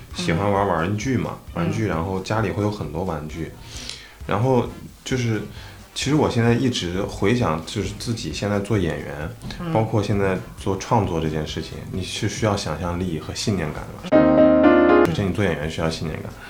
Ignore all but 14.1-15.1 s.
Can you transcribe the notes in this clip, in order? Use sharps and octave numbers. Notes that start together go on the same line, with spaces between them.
D#2 D#3 C4 D#4
C4 D#4
D4 F4
F4 G#4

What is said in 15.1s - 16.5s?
首先，你做演员需要信念感，